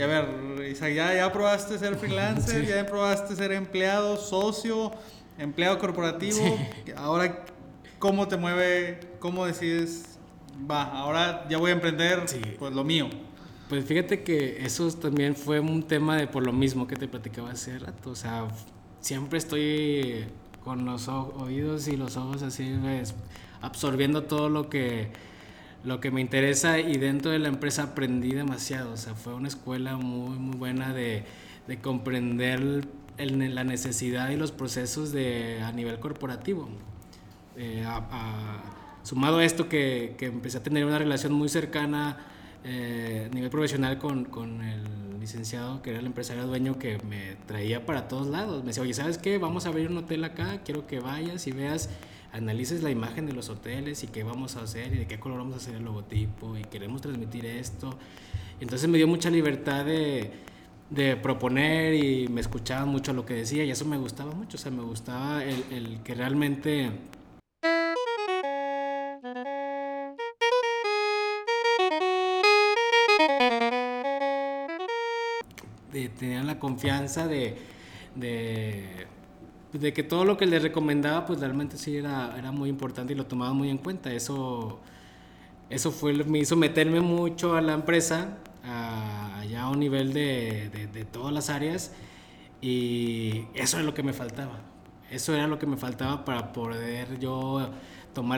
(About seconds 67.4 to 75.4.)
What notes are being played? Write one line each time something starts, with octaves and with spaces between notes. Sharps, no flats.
E4
B4
A#4
G#4
F#4
C#4
B3
B3
C#4
A#4
A#4
B4
A#4
G#4
A#4
A#4
F#4
D#4
F#4
G#4
A#4
A#4
G#4
D#4
C#4
B3
A#3
A#3
B3
C#4
C#4
E4
F#4
A#4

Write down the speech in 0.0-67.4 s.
Y a ver, Isaac, ya, ya probaste ser freelancer, ya probaste ser empleado, socio, empleado corporativo. Ahora, ¿cómo te mueve? ¿Cómo decides? Va, ahora ya voy a emprender pues lo mío. Pues fíjate que eso también fue un tema de por lo mismo que te platicaba hace rato. O sea, siempre estoy con los oídos y los ojos así, pues, absorbiendo todo lo que, lo que me interesa y dentro de la empresa aprendí demasiado. O sea, fue una escuela muy, muy buena de, de comprender la necesidad y los procesos de, a nivel corporativo. Eh, sumado a esto que, que empecé a tener una relación muy cercana eh, nivel profesional con, con, el licenciado que era el empresario dueño que me traía para todos lados. Me decía, oye, ¿sabes qué? Vamos a abrir un hotel acá, quiero que vayas y veas, analices la imagen de los hoteles y qué vamos a hacer y de qué color vamos a hacer el logotipo y queremos transmitir esto. Entonces me dio mucha libertad de, de proponer y me escuchaba mucho lo que decía y eso me gustaba mucho, o sea, me gustaba el, el que realmente